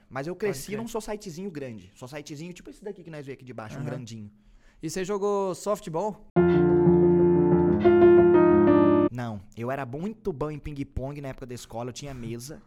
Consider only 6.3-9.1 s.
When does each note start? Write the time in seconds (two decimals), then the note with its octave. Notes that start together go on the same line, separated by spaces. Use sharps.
6.36 F2 F4
6.53 D3
6.70 F3
6.86 F2
7.02 F3
7.19 F3
7.36 D3
7.52 F2
7.68 G#2
7.85 F3 F4
8.01 F3 F4
8.18 F3 F4
8.34 F3 D#4
8.50 G#2
8.67 G#2 D4
8.84 F3